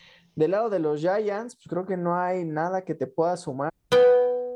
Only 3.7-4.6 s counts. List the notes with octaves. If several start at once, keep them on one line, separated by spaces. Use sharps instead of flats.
B3 G5